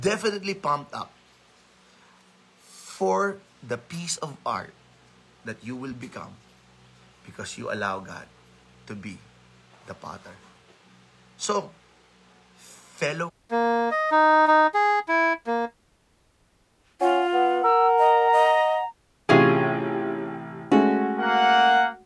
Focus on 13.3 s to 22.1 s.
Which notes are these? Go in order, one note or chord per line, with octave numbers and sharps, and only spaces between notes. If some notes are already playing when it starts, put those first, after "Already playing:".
A#3
D#5
D#4
D#4
G#4
E4
A#3
C#4 F4 F#5
B3 F#5
A#4 E6
D#5 A#5
D#5
A1 C3 C#4 F4 G#4
G#3 A3 C#4 F#4
A#3 F#5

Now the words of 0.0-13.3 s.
definitely pumped up for the piece of art that you will become because you allow God to be the potter. So, fellow